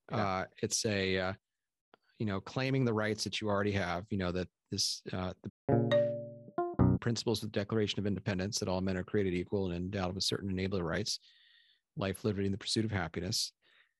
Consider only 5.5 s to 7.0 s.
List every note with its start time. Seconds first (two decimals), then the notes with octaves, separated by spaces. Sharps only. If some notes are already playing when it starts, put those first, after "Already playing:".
5.69 A#2 C#3
5.92 D5
6.58 F4
6.79 B1 F#2 A#4